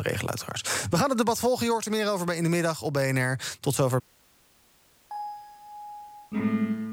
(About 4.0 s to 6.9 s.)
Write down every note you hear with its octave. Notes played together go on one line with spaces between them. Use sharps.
G#5
A2 G3 G#3 C4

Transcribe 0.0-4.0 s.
regelen, uiteraard. We gaan het debat volgen. Je hoort er meer over bij in de middag op BNR. Tot zover